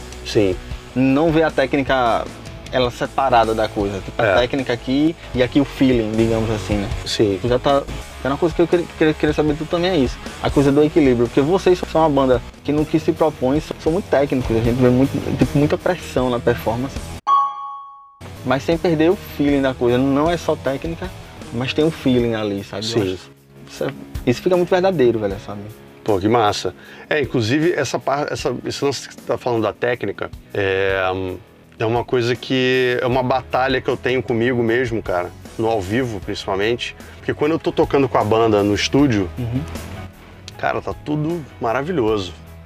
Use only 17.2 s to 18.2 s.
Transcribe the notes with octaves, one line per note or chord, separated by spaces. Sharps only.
G#5 C#6 D6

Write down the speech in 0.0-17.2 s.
Sim. Não ver a técnica ela separada da coisa. Tipo, a É. técnica aqui e aqui o feeling, digamos assim, né? Sim. Tu já tá. É uma coisa que eu queria, queria, saber de tu também é isso. A coisa do equilíbrio. Porque vocês são uma banda que no que se propõe são, são muito técnicos. A gente vê muito, tipo, muita pressão na performance.